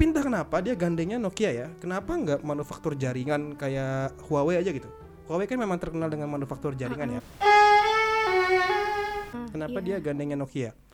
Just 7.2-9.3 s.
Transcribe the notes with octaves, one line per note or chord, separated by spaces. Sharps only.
G#4
A4
F#4
G#4